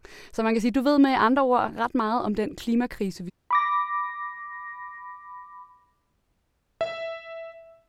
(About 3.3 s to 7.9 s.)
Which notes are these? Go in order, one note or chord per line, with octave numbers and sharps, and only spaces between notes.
B5 D6 A#6
E5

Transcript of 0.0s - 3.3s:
Så man kan sige, du ved med andre ord ret meget om den klimakrise, vi